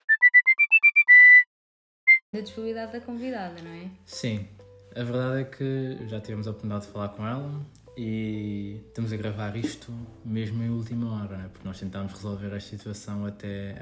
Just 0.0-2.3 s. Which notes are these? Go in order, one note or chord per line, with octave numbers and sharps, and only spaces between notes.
A6
B6
B6
C7
D7
E7
D7
D7
B6
C7